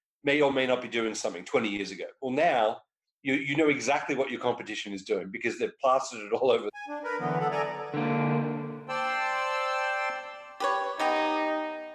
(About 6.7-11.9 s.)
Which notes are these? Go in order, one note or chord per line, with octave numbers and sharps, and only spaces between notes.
G#5
D4
A#4 B4
D3 E3 F#3 B3
A4 F#5
A4 D5 G#5 A#5
D3 A#3
C5 D5 G5 A5 C6 E6
G4 B4 C#5
B3 D#4 G4 D#5